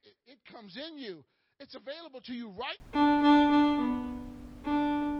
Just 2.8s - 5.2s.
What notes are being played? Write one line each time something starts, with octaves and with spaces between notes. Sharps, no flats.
D4
D4
D4
B3
D4